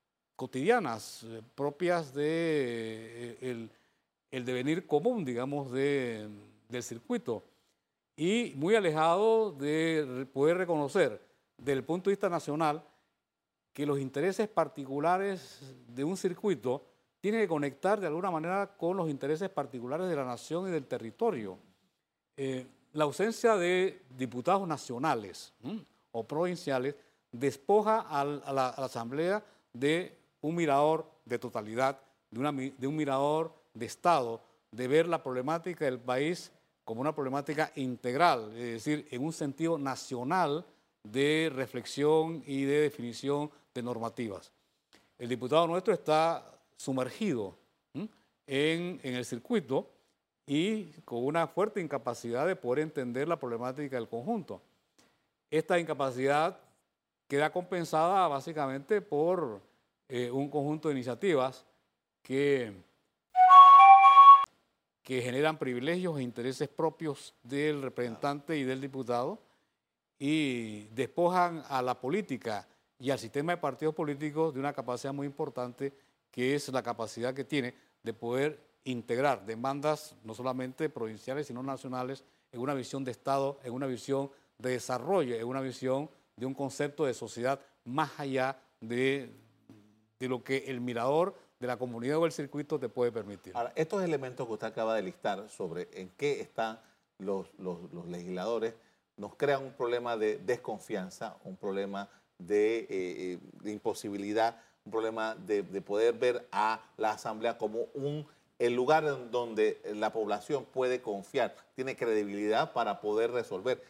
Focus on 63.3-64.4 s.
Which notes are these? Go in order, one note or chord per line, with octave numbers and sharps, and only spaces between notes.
F#5
C#6
G5
C#6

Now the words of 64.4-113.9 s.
que generan privilegios e intereses propios del representante y del diputado y despojan a la política y al sistema de partidos políticos de una capacidad muy importante que es la capacidad que tiene de poder integrar demandas no solamente provinciales sino nacionales en una visión de Estado, en una visión de desarrollo, en una visión de un concepto de sociedad más allá de, de lo que el mirador de la comunidad o el circuito te puede permitir. Ahora, estos elementos que usted acaba de listar sobre en qué están los, legisladores nos crean un problema de desconfianza, un problema de, eh, eh, imposibilidad, un problema de, poder ver a la Asamblea como un el lugar en donde la población puede confiar, tiene credibilidad para poder resolver